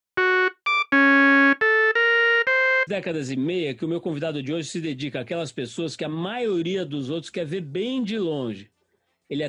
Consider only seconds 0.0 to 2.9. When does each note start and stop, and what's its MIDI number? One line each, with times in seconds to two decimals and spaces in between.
0.17 0.48 66
0.66 0.82 86
0.92 1.53 61
1.61 1.91 69
1.95 2.42 70
2.47 2.83 72